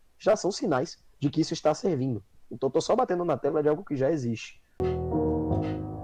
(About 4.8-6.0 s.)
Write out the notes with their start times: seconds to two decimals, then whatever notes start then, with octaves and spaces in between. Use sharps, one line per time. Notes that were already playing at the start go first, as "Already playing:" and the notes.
Already playing: E1 F#4
5.11 D#2 D#3 A#3
5.50 G#1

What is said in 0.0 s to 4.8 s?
já são sinais de que isso está servindo. Então estou só batendo na tela de algo que já existe.